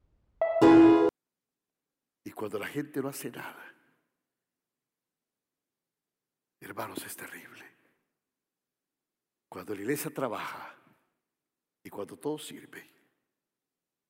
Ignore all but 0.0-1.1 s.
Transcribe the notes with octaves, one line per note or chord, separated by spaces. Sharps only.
E5
E4 F4 G#4 B4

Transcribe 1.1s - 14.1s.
Y cuando la gente no hace nada, hermanos, es terrible. Cuando la iglesia trabaja, y cuando todo sirve,